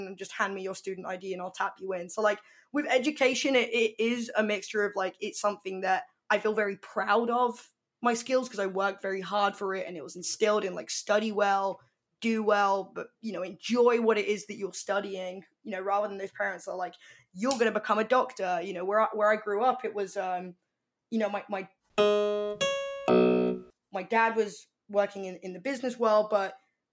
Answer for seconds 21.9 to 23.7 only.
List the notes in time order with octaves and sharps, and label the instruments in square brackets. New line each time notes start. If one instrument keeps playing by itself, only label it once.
[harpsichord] G#3
C#5
B1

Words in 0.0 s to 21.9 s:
and just hand me your student ID and I'll tap you in. So like with education, it, it is a mixture of like, it's something that I feel very proud of my skills because I worked very hard for it and it was instilled in like study well, do well, but you know, enjoy what it is that you're studying. You know, rather than those parents are like, you're going to become a doctor. You know, where I, where I grew up, it was, um, you know, my my